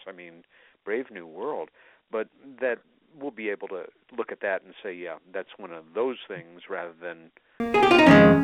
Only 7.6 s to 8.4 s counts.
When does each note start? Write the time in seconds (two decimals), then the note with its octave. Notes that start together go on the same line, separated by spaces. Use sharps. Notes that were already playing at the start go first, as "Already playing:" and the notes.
Already playing: A#3
7.74 G#4
7.83 G4
7.91 F4
7.98 D#4
8.06 F2 D#3 G#3 C#4